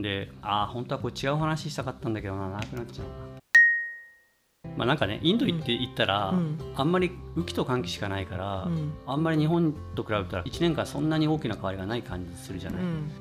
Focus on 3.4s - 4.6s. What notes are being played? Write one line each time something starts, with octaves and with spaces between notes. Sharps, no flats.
A#6